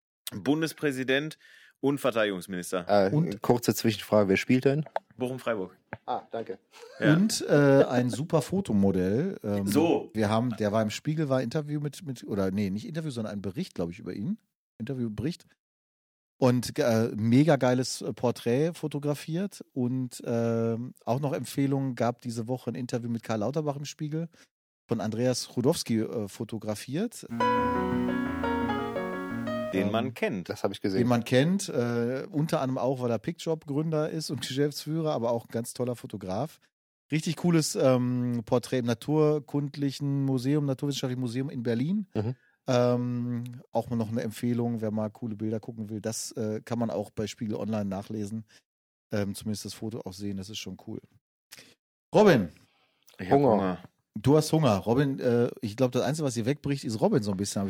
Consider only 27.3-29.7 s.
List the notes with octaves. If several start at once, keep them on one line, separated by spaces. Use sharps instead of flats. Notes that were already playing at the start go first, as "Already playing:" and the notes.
Already playing: A#2
C#4 B4 B5
E2
F#3
B2
C#4
E2
C#4 A#4 A#5
A#2
G#4 G#5
A#3
F#3 C#5
C#4
A#2
A#2 D#5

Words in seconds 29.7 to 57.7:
Den ähm, man kennt. Das habe ich gesehen. den man kennt, äh, unter anderem auch, weil er Pickjob Gründer ist und Geschäftsführer, aber auch ein ganz toller Fotograf. Richtig cooles ähm, Porträt im Naturkundlichen Museum, Naturwissenschaftlichen Museum in Berlin. Mhm. Ähm, auch mal noch eine Empfehlung, wer mal coole Bilder gucken will. Das äh, kann man auch bei Spiegel Online nachlesen. Ähm, zumindest das Foto auch sehen, das ist schon cool. Robin, Ich hab Hunger. du hast Hunger. Robin, äh, ich glaube, das Einzige, was hier wegbricht, ist Robin so ein bisschen, habe